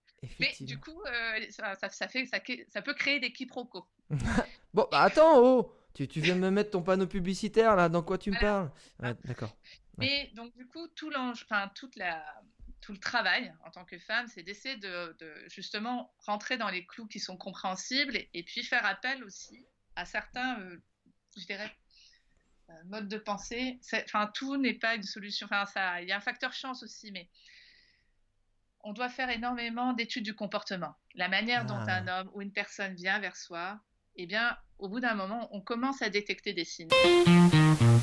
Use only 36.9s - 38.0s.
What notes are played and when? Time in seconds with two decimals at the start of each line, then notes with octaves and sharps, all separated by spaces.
36.92 C5
37.04 F4
37.27 F3
37.53 D#3
37.80 A#2